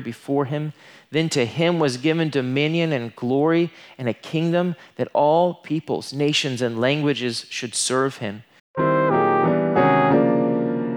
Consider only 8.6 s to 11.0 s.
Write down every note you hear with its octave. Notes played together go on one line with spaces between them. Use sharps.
D#3 G3 C4 E4 C5
A#2 F#3 A#3 D#4 G4 G#4
E3 G3 B3 D4
C3 D#3 G#3 C#4 F#4 G#4
C#3 F3 A#3 D4